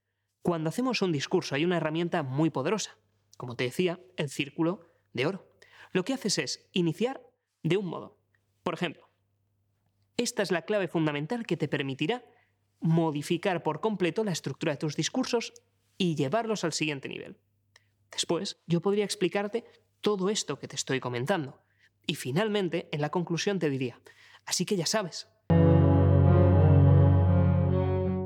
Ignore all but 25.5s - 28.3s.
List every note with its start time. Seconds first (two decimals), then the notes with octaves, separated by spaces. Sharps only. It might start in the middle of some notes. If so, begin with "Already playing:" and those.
Already playing: F#2 C#3 E3
26.25 F3
26.54 D#3
26.82 E3
27.25 F3
27.68 F#3